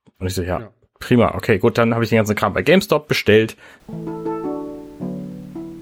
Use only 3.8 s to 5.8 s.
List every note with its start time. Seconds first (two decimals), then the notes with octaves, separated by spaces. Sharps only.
3.89 E3 A3
4.07 E4 A4
4.25 E4 A4
4.44 D4 F#4
5.00 D3 F#3 B3
5.56 E4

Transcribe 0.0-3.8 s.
Und ich so, ja, Ja. Prima, okay, gut, dann habe ich den ganzen Kram bei GameStop bestellt,